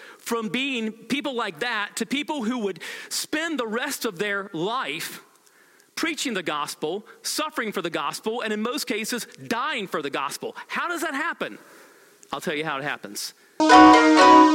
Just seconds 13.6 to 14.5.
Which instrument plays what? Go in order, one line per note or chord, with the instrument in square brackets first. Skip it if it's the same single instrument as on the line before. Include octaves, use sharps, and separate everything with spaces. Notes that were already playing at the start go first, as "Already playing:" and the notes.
Already playing: [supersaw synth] D#4
[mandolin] C#4 F#4 B4
[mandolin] A#3 [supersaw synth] D#4
[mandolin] C#4 F#4 B4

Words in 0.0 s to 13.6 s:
from being people like that to people who would spend the rest of their life preaching the gospel, suffering for the gospel, and in most cases, dying for the gospel? How does that happen? I'll tell you how it happens.